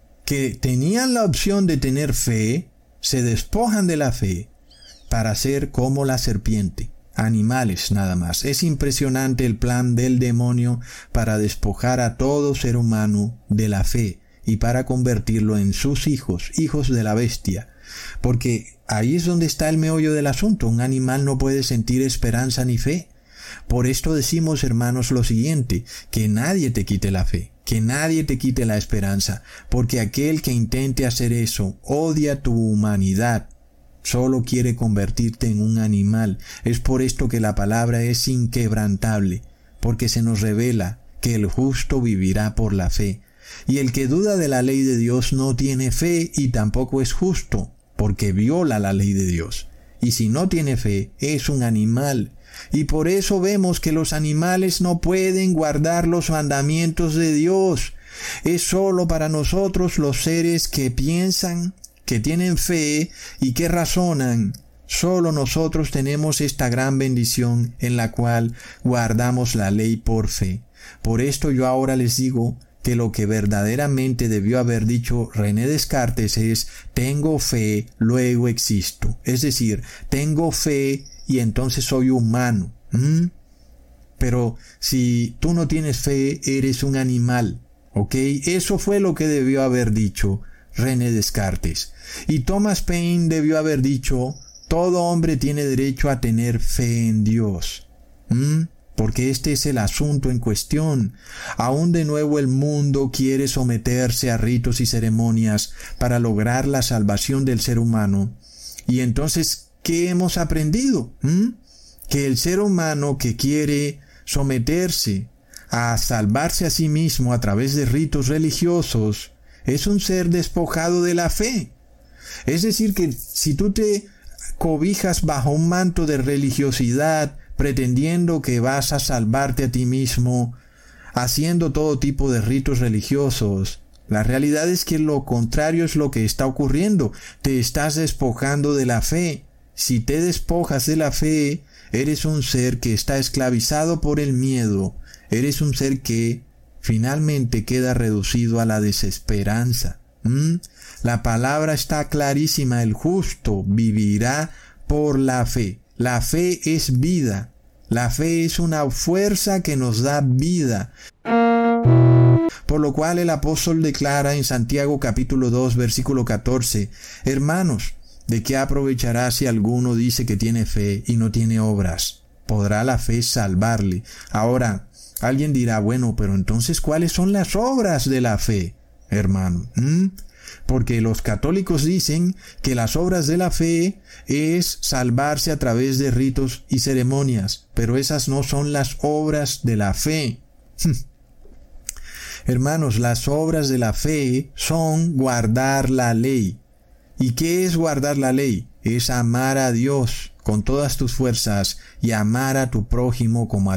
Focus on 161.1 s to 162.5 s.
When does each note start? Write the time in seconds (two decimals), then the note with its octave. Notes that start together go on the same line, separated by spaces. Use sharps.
161.26 A#3
161.85 B2 E4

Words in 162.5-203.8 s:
por lo cual el apóstol declara en Santiago capítulo 2 versículo 14, Hermanos, ¿de qué aprovechará si alguno dice que tiene fe y no tiene obras? ¿Podrá la fe salvarle? Ahora, Alguien dirá, bueno, pero entonces, ¿cuáles son las obras de la fe, hermano? ¿Mm? Porque los católicos dicen que las obras de la fe es salvarse a través de ritos y ceremonias, pero esas no son las obras de la fe. Hermanos, las obras de la fe son guardar la ley. ¿Y qué es guardar la ley? Es amar a Dios con todas tus fuerzas y amar a tu prójimo como a